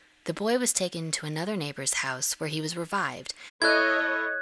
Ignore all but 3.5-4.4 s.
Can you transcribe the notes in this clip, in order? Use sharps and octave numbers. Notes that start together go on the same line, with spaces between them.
E4 A4 C#5 D#5 F#6 G#6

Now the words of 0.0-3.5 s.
The boy was taken to another neighbor's house where he was revived